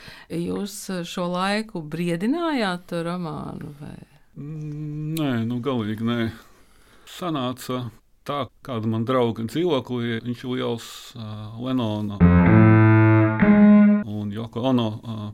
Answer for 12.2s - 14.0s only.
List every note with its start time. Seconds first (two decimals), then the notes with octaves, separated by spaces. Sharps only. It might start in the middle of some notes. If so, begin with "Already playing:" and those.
12.21 F2
12.47 A2
13.42 G#3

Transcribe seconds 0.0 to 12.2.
Jūs eh, šo laiku briedinājāt to romānu? Vai? Nē, nu galīgi nē. Sanāca tā, kāda man drauga dzīvoklī, viņš ir liels uh, Lenona